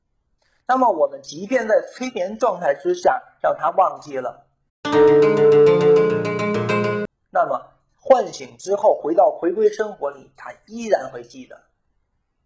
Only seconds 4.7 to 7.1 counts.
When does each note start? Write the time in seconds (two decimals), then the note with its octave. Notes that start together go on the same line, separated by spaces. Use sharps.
4.85 D4
4.92 D3 D#4
5.07 D3
5.22 G#3
5.37 D3
5.52 D3
5.66 F3
5.81 D3
5.96 G#3
6.10 A#2
6.25 G#3
6.39 G#3
6.54 A#2
6.69 G#3 C5
6.84 G#3